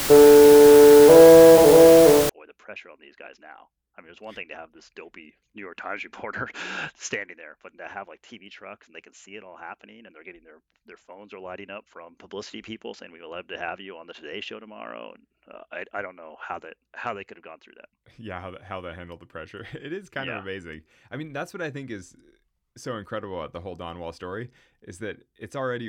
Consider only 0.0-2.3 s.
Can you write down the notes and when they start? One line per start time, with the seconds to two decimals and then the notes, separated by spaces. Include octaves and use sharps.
0.10 D3
1.09 E3
1.58 E3
1.64 D3
1.73 E3
2.06 D3